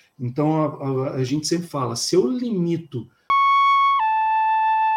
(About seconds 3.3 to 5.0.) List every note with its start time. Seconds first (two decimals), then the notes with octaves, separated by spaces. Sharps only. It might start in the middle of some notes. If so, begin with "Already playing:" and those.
Already playing: C#6
3.99 A5